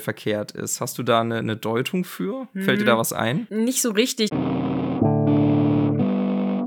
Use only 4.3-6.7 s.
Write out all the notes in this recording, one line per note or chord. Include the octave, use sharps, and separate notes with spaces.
F#2 C3 D#3
A2 D3
B1 D4
G3 B3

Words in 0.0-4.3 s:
verkehrt ist. Hast du da eine, eine Deutung für? Hm. Fällt dir da hm. was ein? Nicht so richtig.